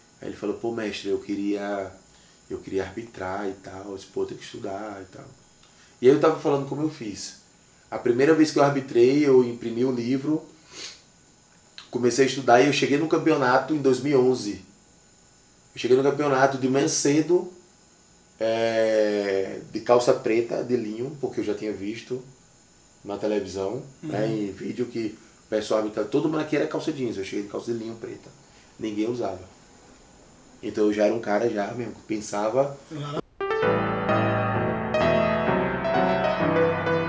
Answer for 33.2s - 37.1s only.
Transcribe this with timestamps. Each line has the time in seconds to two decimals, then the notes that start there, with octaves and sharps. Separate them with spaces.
33.41 G4
33.50 A4
33.62 A1 A2 G3 B4
34.08 A1 A2 G3 D#5
34.54 E2 B2 A3
34.94 D#5
35.00 E2 B2 A3 E5
35.47 C2 C3 F#3
35.84 E5
35.93 C2 C3 F#3 F#5
36.09 E5
36.24 D#5
36.40 G1 G2 E3
36.56 B4
36.86 E3 B4